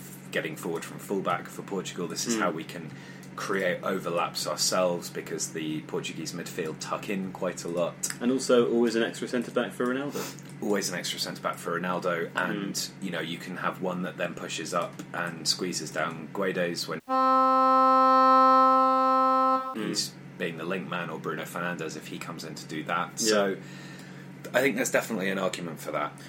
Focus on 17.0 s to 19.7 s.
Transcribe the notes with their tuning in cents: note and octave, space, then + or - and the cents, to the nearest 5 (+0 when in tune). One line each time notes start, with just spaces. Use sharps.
C4 +0